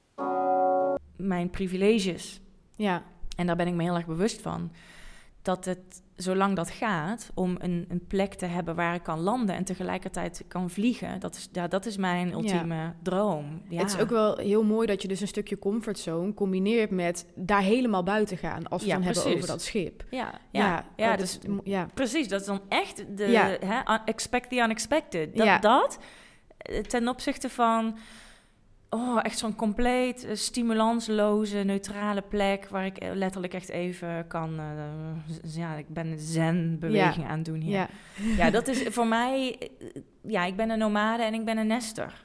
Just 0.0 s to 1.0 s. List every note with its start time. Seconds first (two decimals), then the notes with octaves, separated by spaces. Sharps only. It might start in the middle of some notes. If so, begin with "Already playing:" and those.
0.18 D3 F#3 B3 C#4
0.80 D3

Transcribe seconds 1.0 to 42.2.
mijn privileges. Ja. En daar ben ik me heel erg bewust van. Dat het, zolang dat gaat, om een, een plek te hebben waar ik kan landen en tegelijkertijd kan vliegen, dat is, ja, dat is mijn ultieme droom. Ja. Het is ook wel heel mooi dat je dus een stukje comfortzone combineert met daar helemaal buiten gaan. Als we Ja, het dan hebben over dat schip. Ja, ja, ja, dus, is- ja. precies. Dat is dan echt de hè, expect the unexpected. Dat, dat eh, ten opzichte van oh, echt zo'n compleet eh, stimulansloze, neutrale plek waar ik eh, letterlijk echt even kan. eh, ja, ik ben een zen-beweging aan het doen hier. Ja. Ja, dat is voor mij. Ja, ik ben een nomade en ik ben een nester.